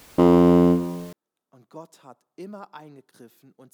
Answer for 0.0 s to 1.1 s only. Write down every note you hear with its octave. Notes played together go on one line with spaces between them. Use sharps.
F2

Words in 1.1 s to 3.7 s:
und Gott hat immer eingegriffen und